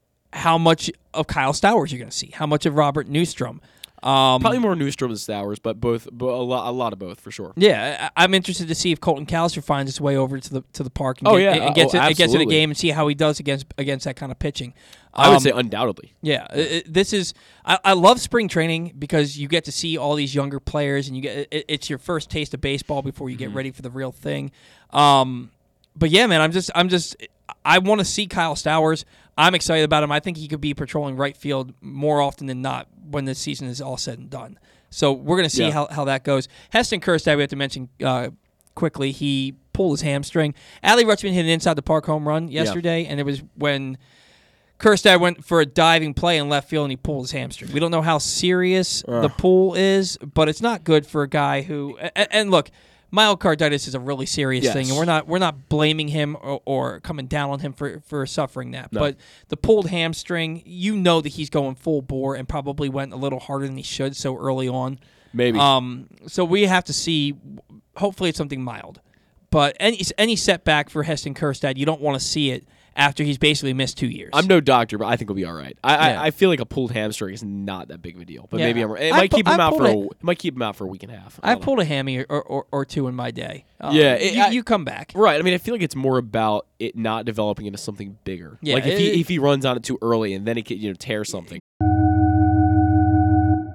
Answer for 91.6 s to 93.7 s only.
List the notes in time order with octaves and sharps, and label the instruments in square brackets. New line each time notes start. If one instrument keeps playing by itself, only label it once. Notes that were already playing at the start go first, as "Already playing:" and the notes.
[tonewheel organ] F2 G#2 D#4 F#5